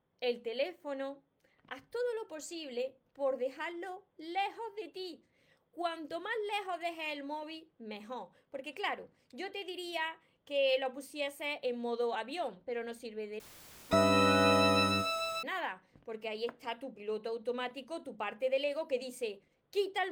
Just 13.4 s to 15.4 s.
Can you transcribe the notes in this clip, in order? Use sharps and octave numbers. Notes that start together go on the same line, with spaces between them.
G2 C#4 B4 D#5 E5 E6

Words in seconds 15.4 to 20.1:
nada, porque ahí está tu piloto automático, tu parte del ego que dice, quita el